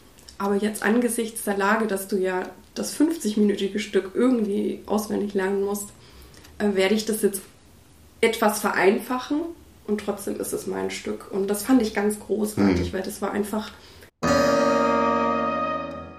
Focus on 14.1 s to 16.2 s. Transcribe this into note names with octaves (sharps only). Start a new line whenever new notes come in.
E2 A#3 C#4 D#5